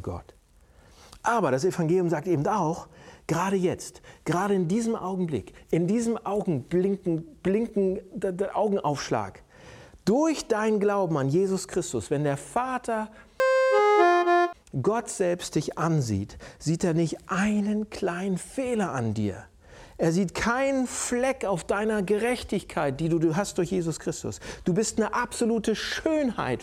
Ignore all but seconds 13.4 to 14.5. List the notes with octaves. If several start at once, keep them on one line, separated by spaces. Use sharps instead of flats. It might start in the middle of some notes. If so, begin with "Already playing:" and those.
Already playing: C5
G#4
F4
F4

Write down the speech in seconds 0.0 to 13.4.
Gott. Aber das Evangelium sagt eben auch, gerade jetzt, gerade in diesem Augenblick, in diesem Augenblinken, blinken, Augenaufschlag, durch dein Glauben an Jesus Christus, wenn der Vater